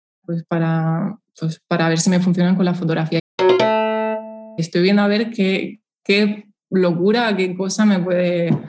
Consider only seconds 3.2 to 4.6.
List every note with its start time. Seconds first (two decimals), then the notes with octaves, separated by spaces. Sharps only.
3.39 F#3
3.49 F4
3.59 A3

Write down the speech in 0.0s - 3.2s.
pues para, pues para ver si me funcionan con la fotografía.